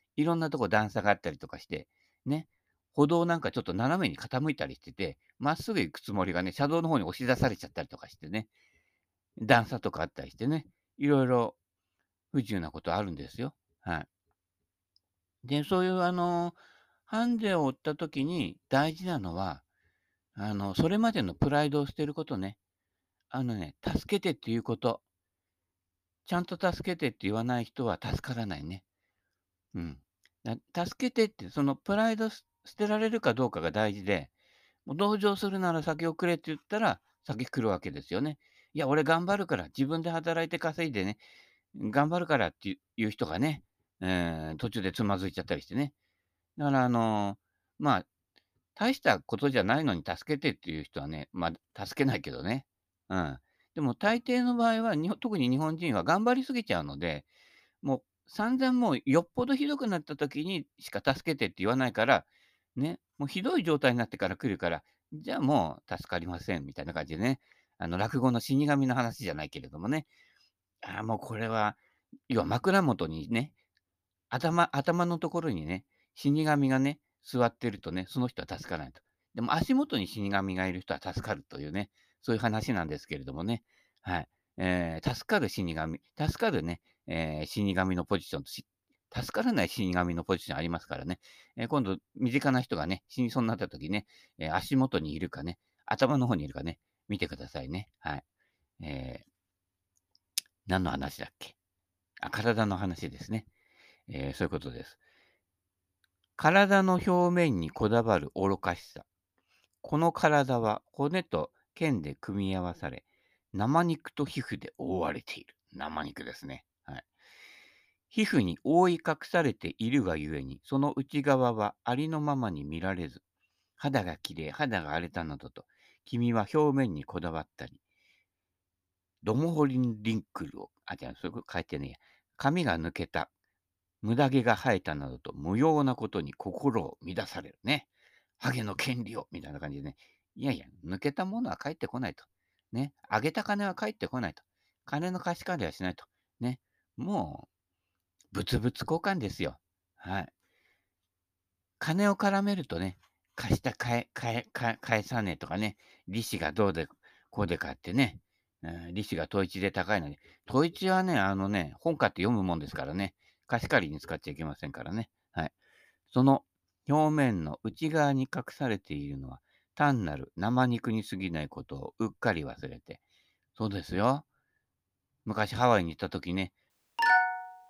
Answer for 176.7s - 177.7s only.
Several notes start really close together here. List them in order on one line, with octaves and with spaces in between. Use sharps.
A#5 A6 F#6 F#5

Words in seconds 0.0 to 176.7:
いろんなとこ段差があったりとかして、ね、歩道なんかちょっと斜めに傾いたりしてて、まっすぐ行くつもりがね、車道の方に押し出されちゃったりとかしてね、段差とかあったりしてね、いろいろ不自由なことあるんですよ。はい。で、そういうあの、ハンデを負った時に大事なのは、あの、それまでのプライドを捨てることね。あのね、助けてっていうこと。ちゃんと助けてって言わない人は助からないね。うん。助けてって、そのプライド捨てられるかどうかが大事で、もう同情するなら先をくれって言ったら先来るわけですよね。いや、俺頑張るから、自分で働いて稼いでね、頑張るからっていう人がね、えー、途中でつまずいちゃったりしてね。だから、あのー、まあ、大したことじゃないのに助けてっていう人はね、まあ、助けないけどね。うん。でも大抵の場合は、特に日本人は頑張りすぎちゃうので、もう散々もうよっぽどひどくなった時にしか助けてって言わないから、ね、もうひどい状態になってから来るから、じゃあもう助かりませんみたいな感じでね、あの落語の死神の話じゃないけれどもね、ああ、もうこれは、要は枕元にね、頭、頭のところにね、死神がね、座ってるとね、その人は助からないと。でも足元に死神がいる人は助かるというね、そういう話なんですけれどもね。はい。えー、助かる死神、助かるね、えー、死神のポジションとし助からない死神のポジションありますからね。えー、今度、身近な人がね、死にそうになった時ね、え、足元にいるかね、頭の方にいるかね、見てくださいね。はい。えー、何の話だっけ？あ、体の話ですね。えー、そういうことです。体の表面にこだわる愚かしさ。この体は骨と剣で組み合わされ、生肉と皮膚で覆われている。生肉ですね。はい。皮膚に覆い隠されているがゆえに、その内側はありのままに見られず、肌がきれい、肌が荒れたなどと、君は表面にこだわったり、ドモホリンリンクルを、あ、じゃあ、そういうこと書いてね。髪が抜けた、無駄毛が生えたなどと無用なことに心を乱されるね。ハゲの権利を、みたいな感じでね。いやいや、抜けたものは返ってこないと。ね。あげた金は返ってこないと。金の貸し借りはしないと。ね。もう、物々交換ですよ。はい。金を絡めるとね、貸した返返返さねえとかね、利子がどうでこうでかってね、利子が統一で高いのに、統一はね、あのね、本買って読むもんですからね、貸し借りに使っちゃいけませんからね。はい。その表面の内側に隠されているのは、単なる生肉に過ぎないことをうっかり忘れて。そうですよ。昔ハワイに行った時ね、